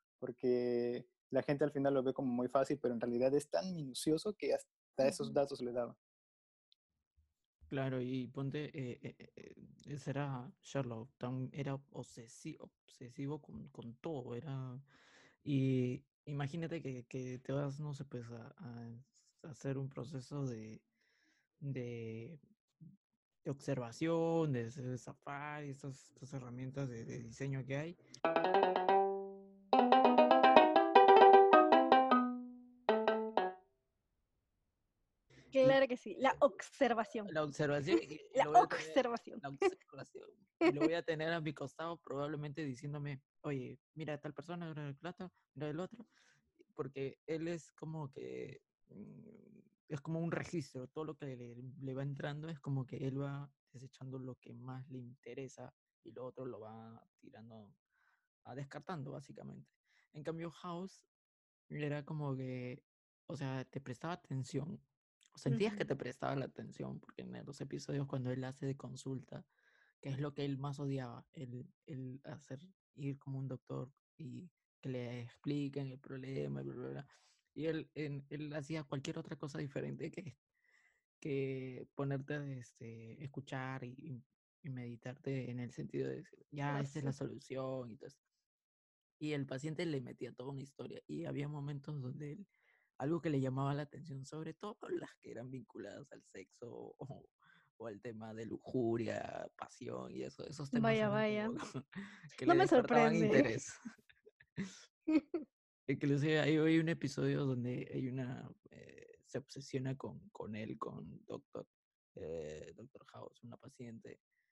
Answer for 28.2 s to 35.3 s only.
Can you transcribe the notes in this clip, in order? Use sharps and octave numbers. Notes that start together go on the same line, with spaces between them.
E3
E3
F#3
G3
F#3
F#3
G3
C4
B3
C4
B3 D#4
B3 D#4
C4 E4
C4 E4
D#4 F#4
E4 G4
G4 B4
G4 B4
A4
G4 B4
G4 B4
D#4 F#4
C4 E4
C4
B3
A3
A3
F#3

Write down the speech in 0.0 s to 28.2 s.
porque la gente al final lo ve como muy fácil, pero en realidad es tan minucioso que hasta esos datos le daba. Claro, y ponte, eh, eh, eh, ese era Sherlock, tan, era obsesivo, obsesivo con, con todo, era, y imagínate que, que te vas, no sé, pues a, a hacer un proceso de, de, de observación, de, de safari, estas, estas herramientas de, de diseño que hay.